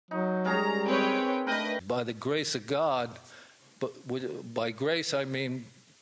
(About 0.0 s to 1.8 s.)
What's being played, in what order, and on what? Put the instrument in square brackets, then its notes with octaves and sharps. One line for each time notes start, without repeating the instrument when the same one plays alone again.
[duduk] F#3 [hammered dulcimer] D#4
[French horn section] G3 G#3 [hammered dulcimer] C#4 G#4 A#4 [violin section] A#5
[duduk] C4 [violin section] B4 C#5 G5
[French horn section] A3 D4 [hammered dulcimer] A#4 G5 [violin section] B4 D#5